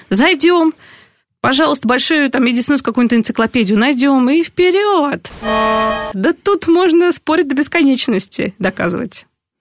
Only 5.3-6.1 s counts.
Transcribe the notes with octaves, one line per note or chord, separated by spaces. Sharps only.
A3 D#5 G#5